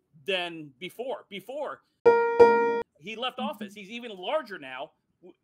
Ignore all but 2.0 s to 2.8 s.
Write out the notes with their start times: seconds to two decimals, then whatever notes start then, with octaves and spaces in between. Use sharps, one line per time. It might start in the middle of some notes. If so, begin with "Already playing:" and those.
2.06 A#4
2.40 A#4